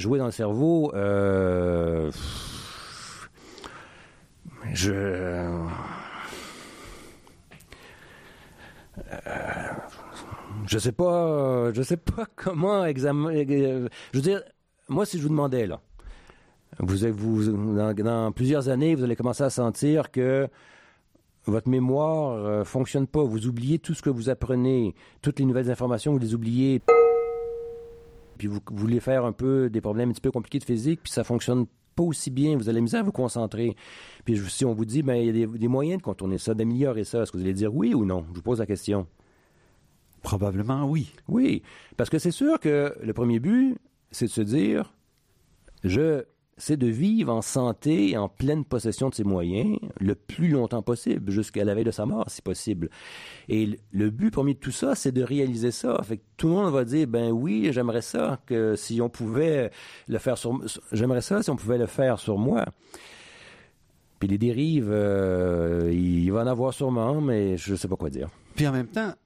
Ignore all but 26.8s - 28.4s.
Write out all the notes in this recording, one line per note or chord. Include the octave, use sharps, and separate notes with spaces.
A#4 F#5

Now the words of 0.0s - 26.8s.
jouer dans le cerveau, euh, je. Euh, je sais pas, je sais pas comment examiner. Je veux dire, moi, si je vous demandais là, vous, vous dans, dans plusieurs années, vous allez commencer à sentir que votre mémoire euh, fonctionne pas, vous oubliez tout ce que vous apprenez, toutes les nouvelles informations, vous les oubliez,